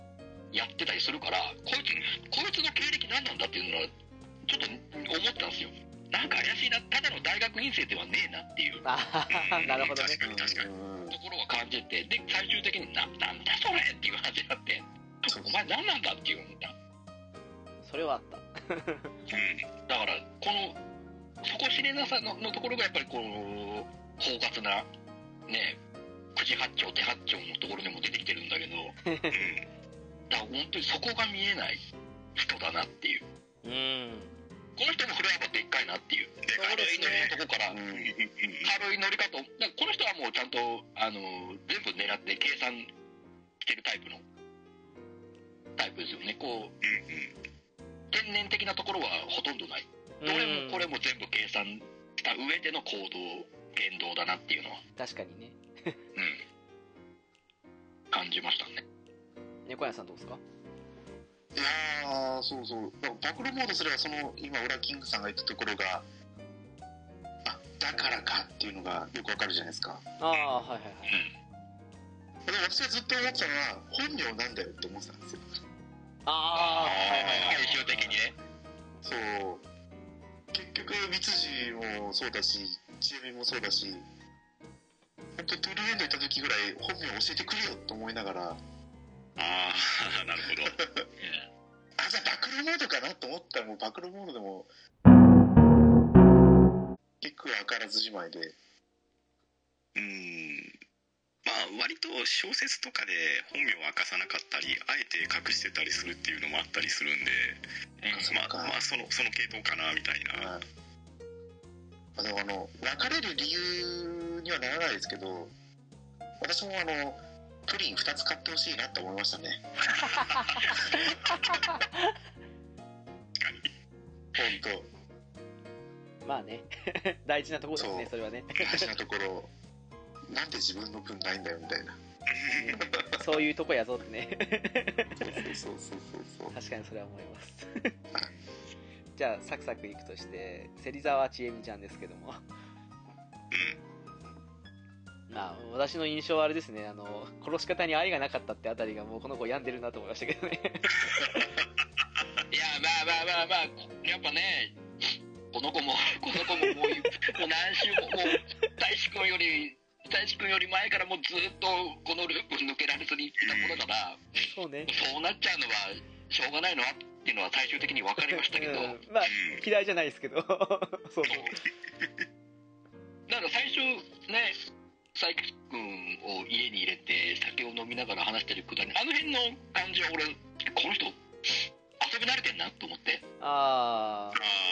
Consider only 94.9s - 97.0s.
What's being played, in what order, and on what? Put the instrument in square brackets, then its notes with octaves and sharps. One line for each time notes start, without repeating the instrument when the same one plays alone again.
[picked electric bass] C2 G#2 F#3 B3
D1 D#2 A#3
C2 C3 F#3